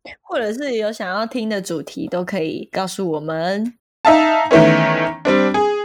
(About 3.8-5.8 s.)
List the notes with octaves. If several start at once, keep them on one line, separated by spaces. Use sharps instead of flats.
D#4 E5 F5 A5
D#3 E3 A3 B3 C#4
G3 C4 D4
G#4